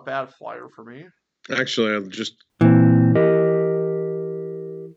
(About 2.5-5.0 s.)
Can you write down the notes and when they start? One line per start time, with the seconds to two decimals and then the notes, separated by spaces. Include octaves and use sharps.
2.61 A#2 E3 C4
3.15 G4 A#4 D#5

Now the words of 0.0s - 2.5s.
a bad flyer for me. actually, I just